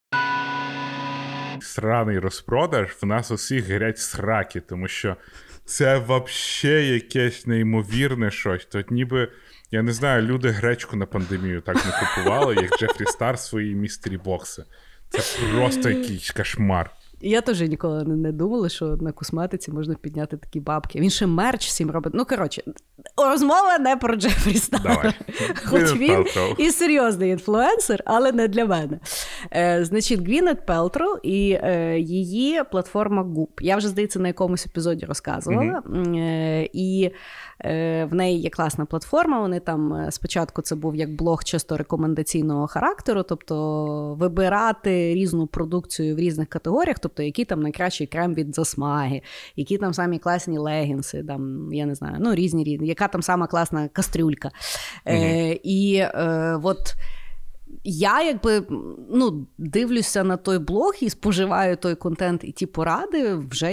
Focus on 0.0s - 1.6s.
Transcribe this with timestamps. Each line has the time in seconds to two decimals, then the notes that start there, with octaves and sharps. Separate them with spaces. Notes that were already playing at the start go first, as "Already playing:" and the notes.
0.13 C#3 B3 B5 F#6